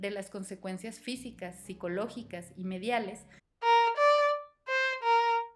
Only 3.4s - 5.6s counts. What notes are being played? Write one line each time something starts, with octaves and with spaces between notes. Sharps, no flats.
A#4
D5
C5
A#4